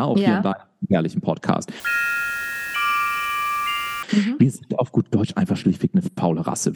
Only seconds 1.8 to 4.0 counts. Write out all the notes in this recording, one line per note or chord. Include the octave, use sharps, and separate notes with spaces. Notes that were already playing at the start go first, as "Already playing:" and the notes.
F6 G#6 A#6 D#7 E7
D6 F6 D7 F#7
C7 F7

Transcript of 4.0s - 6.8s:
Mhm. Wir sind auf gut Deutsch einfach schlichtweg eine faule Rasse.